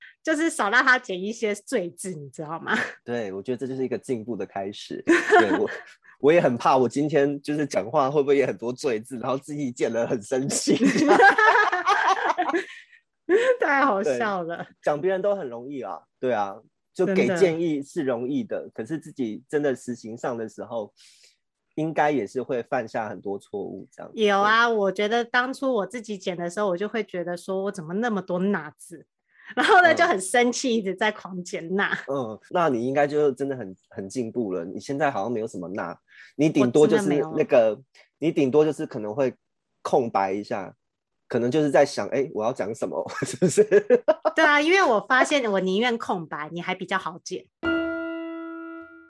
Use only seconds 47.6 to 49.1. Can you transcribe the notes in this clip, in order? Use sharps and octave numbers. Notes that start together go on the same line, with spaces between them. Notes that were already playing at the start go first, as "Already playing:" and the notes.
E4 F6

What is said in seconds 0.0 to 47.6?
就是少让他减一些罪字，你知道吗？对，我觉得这就是一个进步的开始。对我，我也很怕我今天就是讲话会不会也很多罪字，然后自己剪了很生气。太好笑了，讲别人都很容易啊，对啊。就给建议是容易的，的可是自己真的实行上的时候，应该也是会犯下很多错误。这样有啊，我觉得当初我自己剪的时候，我就会觉得说我怎么那么多那字，然后呢、嗯、就很生气，一直在狂剪那。嗯，那你应该就真的很很进步了。你现在好像没有什么那，你顶多就是那个，你顶多就是可能会空白一下。可能就是在想，哎、欸，我要讲什么， 是不是？对啊，因为我发现我宁愿空白，你还比较好剪。